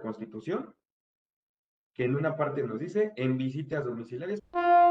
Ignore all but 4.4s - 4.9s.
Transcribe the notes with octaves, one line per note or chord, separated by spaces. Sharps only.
F4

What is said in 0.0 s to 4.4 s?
Constitución, que en una parte nos dice, en visitas domiciliarias